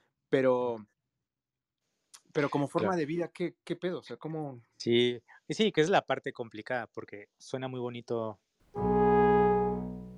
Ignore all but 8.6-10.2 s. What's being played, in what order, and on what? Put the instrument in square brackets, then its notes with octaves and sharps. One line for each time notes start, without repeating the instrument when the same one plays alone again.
[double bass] B1 B3 [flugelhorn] G#4